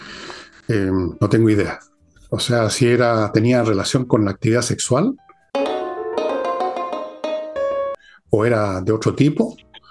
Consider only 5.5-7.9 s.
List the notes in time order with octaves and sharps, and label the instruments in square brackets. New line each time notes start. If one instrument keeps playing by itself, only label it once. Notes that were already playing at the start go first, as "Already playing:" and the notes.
[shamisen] C#4
[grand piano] A4
[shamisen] D#4 [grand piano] F#4
[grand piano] F4
A4
[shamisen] D#4 [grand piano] A#4
[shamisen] C#4 [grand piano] C5
[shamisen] F4
F#4
F4
D#4
D#4
[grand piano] C#5
C#5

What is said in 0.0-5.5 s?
Eh, no tengo idea. O sea, si era, tenía relación con la actividad sexual